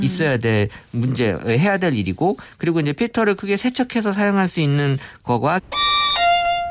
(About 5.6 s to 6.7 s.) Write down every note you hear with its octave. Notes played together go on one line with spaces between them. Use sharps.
D6 A#6
F5